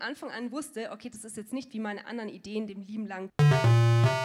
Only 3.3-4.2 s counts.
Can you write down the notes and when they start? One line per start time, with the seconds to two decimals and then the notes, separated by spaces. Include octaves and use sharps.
3.39 D3
3.51 C3
3.64 A#2
4.04 C3